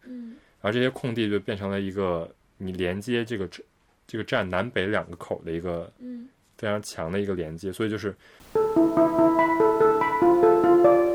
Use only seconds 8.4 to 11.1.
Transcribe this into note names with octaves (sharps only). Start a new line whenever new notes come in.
A4
E4
E4
E4
B5
A4
A4
B5
F4
A4
F4
D5